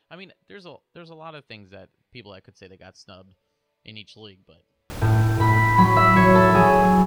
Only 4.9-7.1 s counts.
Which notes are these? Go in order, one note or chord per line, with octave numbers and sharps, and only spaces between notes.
A2
A2 B5
F#3 B5
E5
F#3 C#5
A4
F#3 G#4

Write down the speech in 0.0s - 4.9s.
I mean, there's a there's a lot of things that people that could say they got snubbed in each league, but